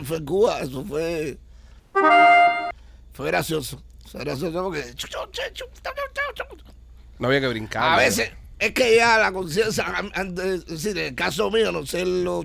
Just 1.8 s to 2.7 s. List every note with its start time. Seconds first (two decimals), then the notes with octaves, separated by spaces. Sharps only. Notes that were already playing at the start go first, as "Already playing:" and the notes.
1.96 G4
2.03 D#4
2.10 F5